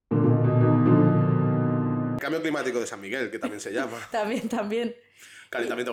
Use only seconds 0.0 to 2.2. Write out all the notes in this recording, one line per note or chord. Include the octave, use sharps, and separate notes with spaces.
A#2 D3
A#2
B2
B2
B2 D#3
D3 F3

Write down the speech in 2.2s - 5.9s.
cambio climático de San Miguel, que también se llama. También, también. Calentamiento